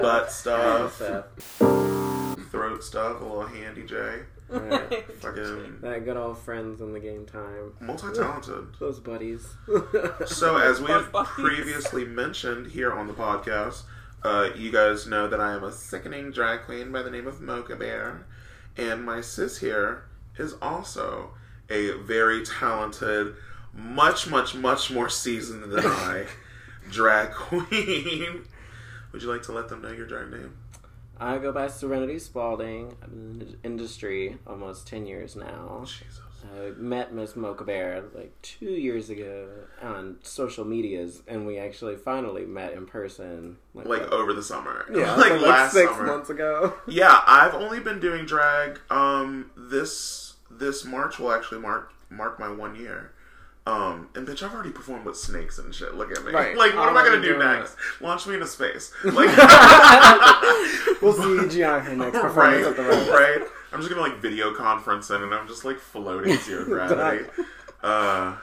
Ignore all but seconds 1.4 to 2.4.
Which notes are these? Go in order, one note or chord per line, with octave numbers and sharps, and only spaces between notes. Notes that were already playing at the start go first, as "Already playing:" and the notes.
F2 C3 G3 D4 A#4